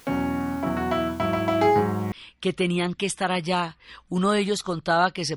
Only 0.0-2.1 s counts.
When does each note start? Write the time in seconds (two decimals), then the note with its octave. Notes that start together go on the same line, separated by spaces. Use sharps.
0.07 E2 B2 F#3 C#4
0.63 E2 B2 F#3 E4
0.77 F#4
0.91 E4
1.20 G#2 F#3 E4
1.33 E4
1.48 E4
1.61 G#4
1.75 G#2 F#3